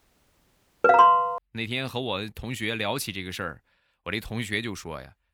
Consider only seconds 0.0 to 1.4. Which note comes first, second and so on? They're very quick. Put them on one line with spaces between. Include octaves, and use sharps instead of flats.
B4 F5 A#5 C6